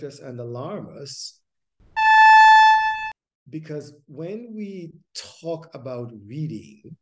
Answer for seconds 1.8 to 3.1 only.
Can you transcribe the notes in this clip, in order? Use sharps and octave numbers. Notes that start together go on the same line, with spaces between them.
A5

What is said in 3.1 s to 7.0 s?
because when we talk about reading